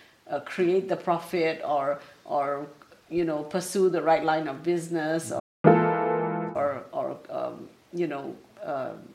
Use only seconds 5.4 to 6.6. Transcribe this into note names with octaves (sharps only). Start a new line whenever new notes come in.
E3 G#3 A#3 F4 A4